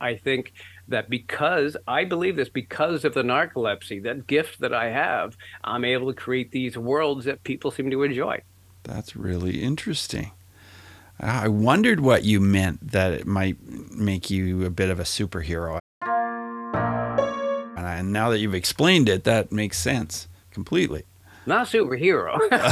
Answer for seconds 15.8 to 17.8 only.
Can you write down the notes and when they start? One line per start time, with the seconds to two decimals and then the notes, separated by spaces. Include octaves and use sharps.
16.01 A#3 F4
16.74 A#1 A3 A#3
17.18 C#5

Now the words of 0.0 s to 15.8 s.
I think that because I believe this, because of the narcolepsy, that gift that I have, I'm able to create these worlds that people seem to enjoy. That's really interesting. Ah, I wondered what you meant that it might make you a bit of a superhero.